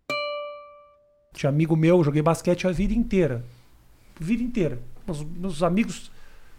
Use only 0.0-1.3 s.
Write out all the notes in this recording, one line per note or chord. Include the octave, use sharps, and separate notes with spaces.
D5